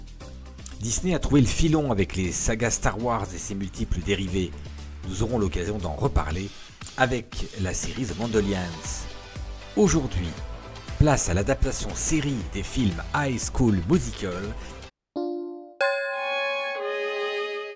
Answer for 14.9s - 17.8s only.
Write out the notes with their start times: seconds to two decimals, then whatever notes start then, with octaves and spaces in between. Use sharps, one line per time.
15.16 D4 F4
15.81 C#5 G5 C6 G#6 A6
16.16 G#5 C#6
16.79 G#4 D#5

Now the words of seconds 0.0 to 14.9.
Disney a trouvé le filon avec les sagas Star Wars et ses multiples dérivés. Nous aurons l'occasion d'en reparler avec la série The Mandalorians. Aujourd'hui, place à l'adaptation série des films High School Musical,